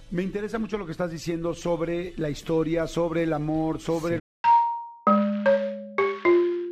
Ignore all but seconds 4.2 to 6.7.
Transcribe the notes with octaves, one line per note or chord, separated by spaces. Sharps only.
A#5
G#3
C#5
G4
F4